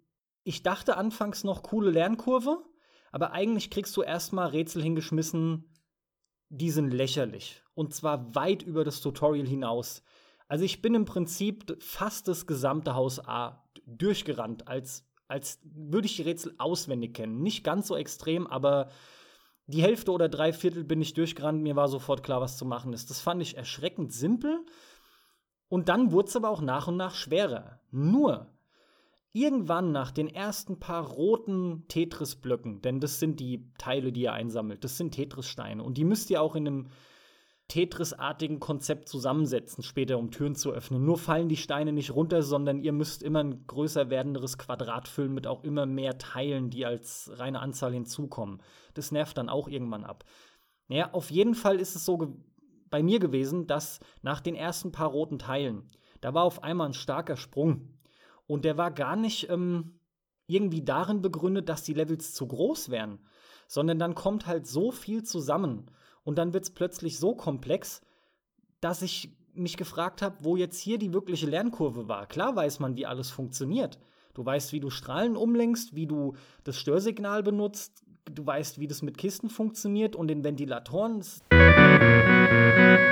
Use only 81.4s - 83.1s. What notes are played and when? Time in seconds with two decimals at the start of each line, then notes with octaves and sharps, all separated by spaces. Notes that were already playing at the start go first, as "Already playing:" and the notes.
81.51 E2 B4
81.60 C#5
81.68 D5
81.77 D3 F#3 B3
81.84 C#5
82.01 A#2 C#5
82.26 F#3 B3
82.51 A#2
82.76 F#3 B3